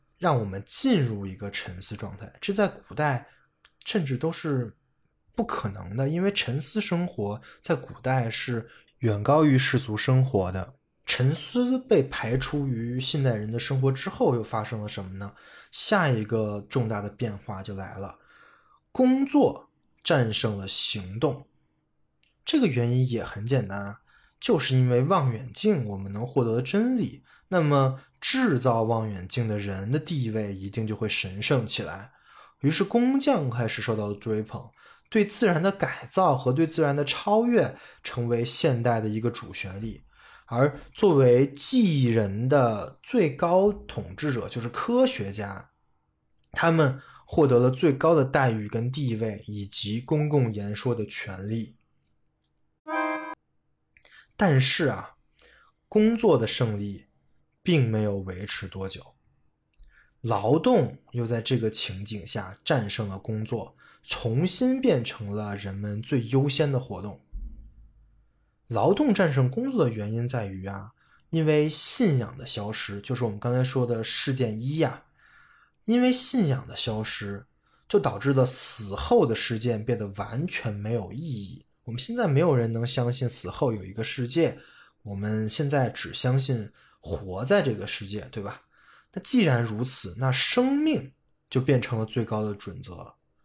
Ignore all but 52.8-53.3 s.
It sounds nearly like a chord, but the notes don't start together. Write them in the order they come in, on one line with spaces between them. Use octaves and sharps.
D#4 E4 G5 C5